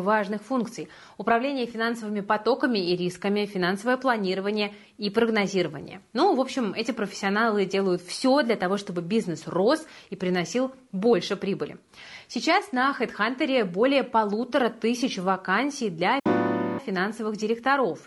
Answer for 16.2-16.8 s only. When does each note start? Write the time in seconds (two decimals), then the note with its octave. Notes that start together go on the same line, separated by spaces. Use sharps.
16.26 A2 F#3 B3 D4 F4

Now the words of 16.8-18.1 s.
финансовых директоров,